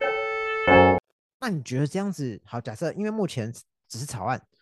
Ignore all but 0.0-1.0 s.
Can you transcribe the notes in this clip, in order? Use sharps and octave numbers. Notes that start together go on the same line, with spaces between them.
A4 C#5 G5
F#2 A4 C5 D5 G#5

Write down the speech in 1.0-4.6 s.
那你觉得这样子好？假设因为目前只是草案，